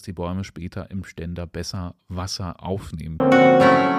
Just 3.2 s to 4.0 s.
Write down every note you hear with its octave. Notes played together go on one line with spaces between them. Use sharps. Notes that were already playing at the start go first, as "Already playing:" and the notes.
Already playing: D3 F3 A#3 C4 C#4
F#4
F#3 A3 C#4 E4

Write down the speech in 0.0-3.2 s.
die Bäume später im Ständer besser Wasser aufnehmen